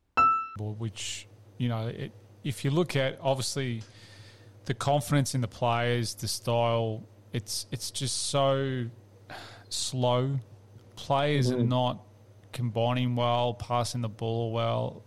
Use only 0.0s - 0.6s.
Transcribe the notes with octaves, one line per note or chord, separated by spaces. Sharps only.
E6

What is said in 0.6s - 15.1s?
board, which you know, it, if you look at obviously the confidence in the players, the style, it's it's just so slow. Players are not combining well, passing the ball well.